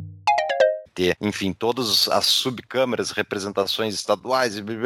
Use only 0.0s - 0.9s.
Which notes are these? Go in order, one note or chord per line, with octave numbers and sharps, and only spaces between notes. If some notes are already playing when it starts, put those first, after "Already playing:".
Already playing: G2 D#3
F5 G#5
D#5 G5
C#5 F5
C5 D#5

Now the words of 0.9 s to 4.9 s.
ter, enfim, todas as subcâmaras, representações estaduais,